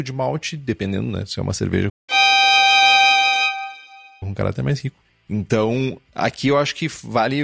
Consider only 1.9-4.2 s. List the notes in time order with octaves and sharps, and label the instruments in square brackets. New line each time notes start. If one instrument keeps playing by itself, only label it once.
[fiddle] G5 D#6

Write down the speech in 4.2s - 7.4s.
com caráter mais rico. Então, aqui eu acho que vale